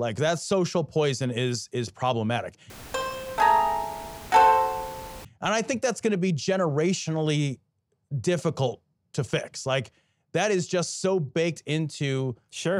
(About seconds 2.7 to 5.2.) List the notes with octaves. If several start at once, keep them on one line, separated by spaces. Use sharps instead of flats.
C5
A3 G#4 A#5
F#4 A4 C5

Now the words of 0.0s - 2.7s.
Like that social poison is is problematic.